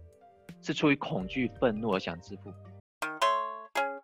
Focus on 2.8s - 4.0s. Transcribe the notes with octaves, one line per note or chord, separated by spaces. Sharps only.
D#3
A3 C#5 C6
C#4 G#4